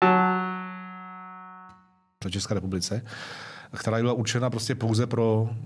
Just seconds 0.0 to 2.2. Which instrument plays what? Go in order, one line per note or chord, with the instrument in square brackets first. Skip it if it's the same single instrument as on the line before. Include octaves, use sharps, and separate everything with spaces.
[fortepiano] F#3 A5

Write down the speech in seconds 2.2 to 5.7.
v České republice, která byla určena prostě pouze pro,